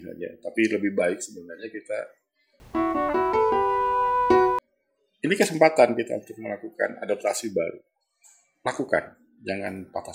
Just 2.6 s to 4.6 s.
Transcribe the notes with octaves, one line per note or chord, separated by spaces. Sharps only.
E4 F#4
D4 F#4
D4
E4 F#4
A4 B4
G4
F#4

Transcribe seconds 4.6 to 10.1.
ini kesempatan kita untuk melakukan adaptasi baru. Lakukan, jangan patah